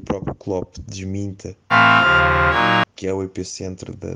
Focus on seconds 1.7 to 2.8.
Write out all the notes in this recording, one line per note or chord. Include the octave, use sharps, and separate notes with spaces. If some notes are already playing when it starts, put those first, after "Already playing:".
Already playing: A2 E3 A3 C4 F5
D#2 C#3 F3
A#2 F#3 A#3 D#4 C#5